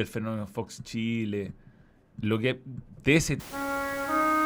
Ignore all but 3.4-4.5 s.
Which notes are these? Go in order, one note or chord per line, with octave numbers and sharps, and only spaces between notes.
C#4
D#4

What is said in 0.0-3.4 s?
el fenómeno Fox Chile. Lo que TST